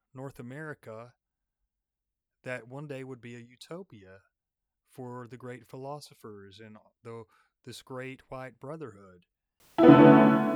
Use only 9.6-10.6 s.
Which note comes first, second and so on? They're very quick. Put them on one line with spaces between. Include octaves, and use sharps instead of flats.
E4 B3 D3 A3 C#4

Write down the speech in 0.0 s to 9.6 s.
North America, that one day would be a utopia for the great philosophers and the, this great white brotherhood.